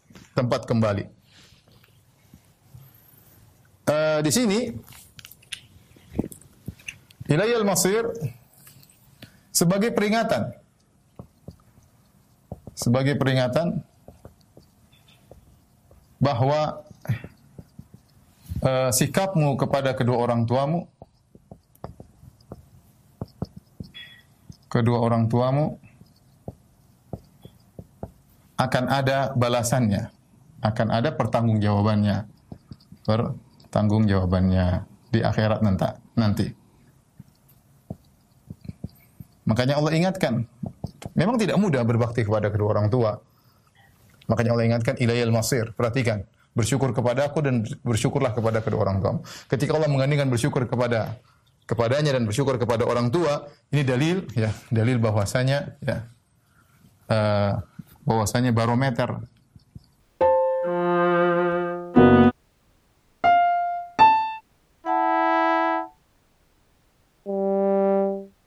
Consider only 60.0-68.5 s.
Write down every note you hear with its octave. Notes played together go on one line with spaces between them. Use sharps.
C5 A5
F3
F#1 A#3 B3 F#4
F5
A5
E4 F#5 A5
G3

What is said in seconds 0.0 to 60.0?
tempat kembali. Uh, di sini ilayal masir sebagai peringatan. Sebagai peringatan bahwa uh, sikapmu kepada kedua orang tuamu kedua orang tuamu akan ada balasannya akan ada pertanggungjawabannya. Per tanggung jawabannya di akhirat nanti. Makanya Allah ingatkan, memang tidak mudah berbakti kepada kedua orang tua. Makanya Allah ingatkan ilayal masir. Perhatikan, bersyukur kepada aku dan bersyukurlah kepada kedua orang tua. Ketika Allah mengandungkan bersyukur kepada kepadanya dan bersyukur kepada orang tua, ini dalil ya, dalil bahwasanya ya uh, bahwasanya barometer